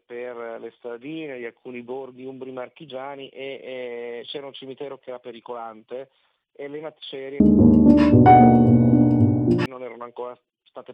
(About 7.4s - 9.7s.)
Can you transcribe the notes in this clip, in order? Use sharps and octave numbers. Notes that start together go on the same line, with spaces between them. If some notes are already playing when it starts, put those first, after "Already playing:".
Already playing: D#2 D3 G#3
D#2
D4
B2
F#5
A#3
B2
D4
B2
F3